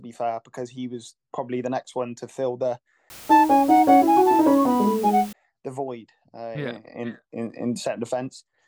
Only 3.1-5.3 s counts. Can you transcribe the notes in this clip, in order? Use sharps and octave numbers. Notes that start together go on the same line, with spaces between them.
D#4 A5
C#4 G#5
D#4 F#5
C#4 F#5
E4
G#5
F#4
E4 A5
D#4
C#4 B5
C#6
B3 B5
G#3
A3
G#3 G#5
F#5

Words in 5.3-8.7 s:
the void uh, yeah. in, in in centre defence.